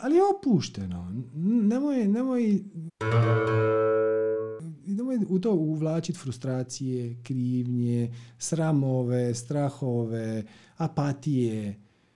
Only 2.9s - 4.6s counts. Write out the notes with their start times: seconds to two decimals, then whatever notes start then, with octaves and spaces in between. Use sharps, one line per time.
3.01 A2
3.11 A#2
3.22 A2
3.47 A2